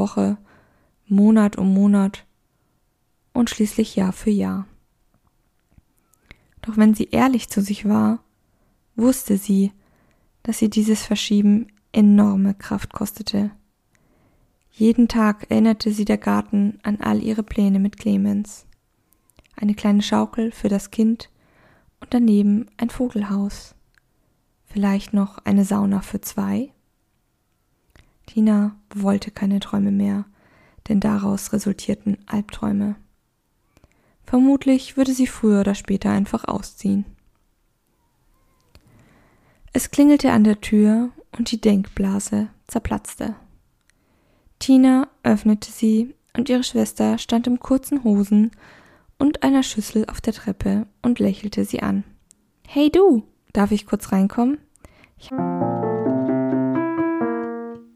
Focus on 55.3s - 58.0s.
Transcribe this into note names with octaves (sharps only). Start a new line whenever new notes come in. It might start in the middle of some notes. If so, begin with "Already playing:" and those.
Already playing: C4
F3
A#2
A3
C3
C3
C3
E4
E4
A#3